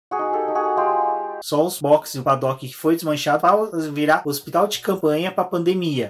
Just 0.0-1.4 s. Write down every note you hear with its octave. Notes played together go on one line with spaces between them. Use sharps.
F#4 G#4
D#4
G4 A4
D#4
F#4 G#4
G#3 F4 G4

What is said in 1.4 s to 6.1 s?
Só os boxes e o paddock que foi desmanchado para virar hospital de campanha para pandemia.